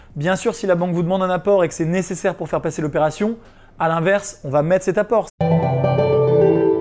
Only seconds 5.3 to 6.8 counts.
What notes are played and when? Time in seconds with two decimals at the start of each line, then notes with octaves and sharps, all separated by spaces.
5.41 E3 D5 G5
5.51 E5 A5
5.62 C3 D5 G5
5.84 C3 D5 G5
5.98 A4 D5
6.06 C3
6.13 A4
6.27 E3 A4
6.41 G4
6.49 E4
6.56 A4